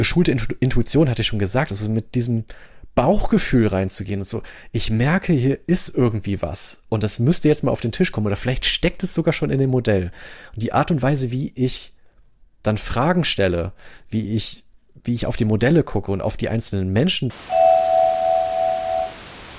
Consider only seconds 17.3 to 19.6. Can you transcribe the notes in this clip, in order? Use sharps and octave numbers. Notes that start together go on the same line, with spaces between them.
E5 F#5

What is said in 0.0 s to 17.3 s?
geschulte Intuition hatte ich schon gesagt, also mit diesem Bauchgefühl reinzugehen und so, ich merke, hier ist irgendwie was und das müsste jetzt mal auf den Tisch kommen oder vielleicht steckt es sogar schon in dem Modell. Und die Art und Weise, wie ich dann Fragen stelle, wie ich, wie ich auf die Modelle gucke und auf die einzelnen Menschen,